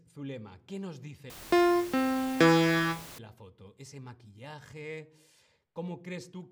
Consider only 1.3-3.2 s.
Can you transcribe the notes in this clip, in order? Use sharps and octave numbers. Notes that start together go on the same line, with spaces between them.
F4
C4
E3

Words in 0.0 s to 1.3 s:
Zulema? ¿Qué nos dice